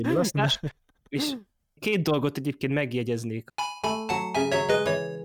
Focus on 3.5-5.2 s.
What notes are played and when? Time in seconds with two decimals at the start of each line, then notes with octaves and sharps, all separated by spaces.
3.58 G#5 B5
3.84 A3 G#5 B5
4.09 F#3 F#5 A5
4.35 C#3 E5 G#5
4.52 F#3 C#5 E5
4.69 G#3 B4 D#5
4.86 E3 C#5